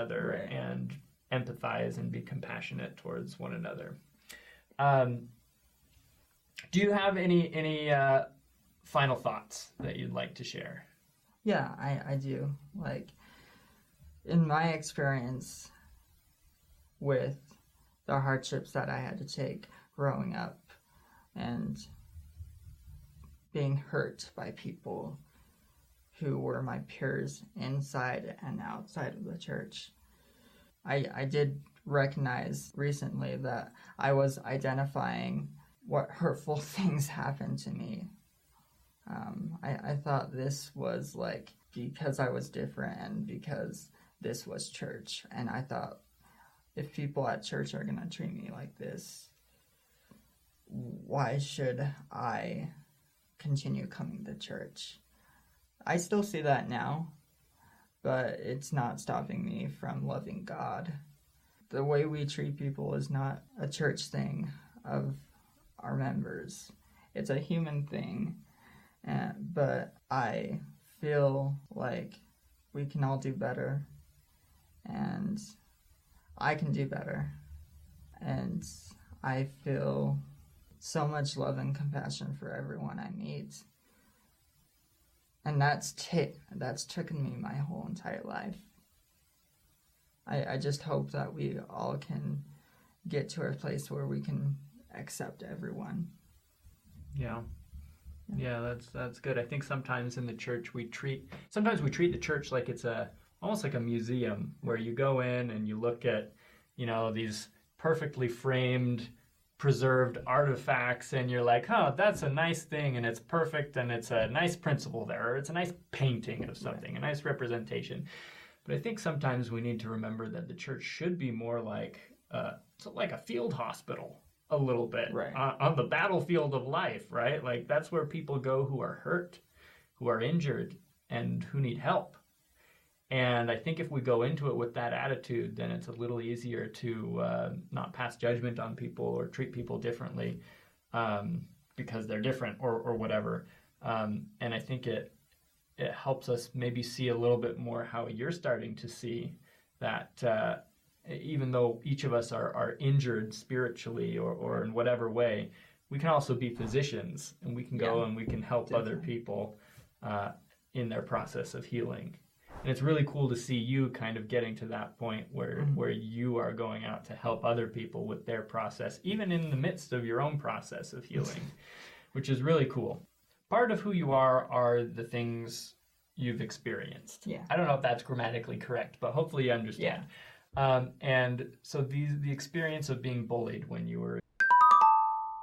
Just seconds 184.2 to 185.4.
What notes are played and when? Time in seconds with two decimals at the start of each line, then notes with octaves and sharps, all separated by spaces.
184.40 G6
184.51 B5
184.61 D#6
184.71 D6
184.81 A5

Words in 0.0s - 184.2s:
other Right. and empathize and be compassionate towards one another. Um, do you have any any uh, final thoughts that you'd like to share? Yeah, I, I do. Like, in my experience with the hardships that I had to take growing up and being hurt by people who were my peers inside and outside of the church, I, I did recognize recently that I was identifying what hurtful things happened to me um, I, I thought this was like because I was different and because this was church. And I thought if people at church are going to treat me like this, why should I continue coming to church? I still see that now, but it's not stopping me from loving God. The way we treat people is not a church thing of our members, it's a human thing and, but I feel like we can all do better, and I can do better. And I feel so much love and compassion for everyone I meet. And that's ta- that's taken me my whole entire life. I, I just hope that we all can get to a place where we can accept everyone. Yeah. Yeah, that's that's good. I think sometimes in the church we treat sometimes we treat the church like it's a almost like a museum where you go in and you look at, you know, these perfectly framed preserved artifacts and you're like, "Oh, that's a nice thing and it's perfect and it's a nice principle there or it's a nice painting of something, right. a nice representation." But I think sometimes we need to remember that the church should be more like uh, like a field hospital a little bit right. on, on the battlefield of life, right? Like that's where people go who are hurt, who are injured, and who need help. And I think if we go into it with that attitude, then it's a little easier to uh, not pass judgment on people or treat people differently um, because they're different or, or whatever. Um, and I think it it helps us maybe see a little bit more how you're starting to see that uh, even though each of us are, are injured spiritually or, or in whatever way, we can also be physicians and we can go Yeah. and we can help Definitely. other people uh, in their process of healing. And it's really cool to see you kind of getting to that point where Mm-hmm. where you are going out to help other people with their process, even in the midst of your own process of healing, which is really cool. Part of who you are are the things you've experienced. Yeah. I don't know if that's grammatically correct, but hopefully you understand. Um, and so the the experience of being bullied when you were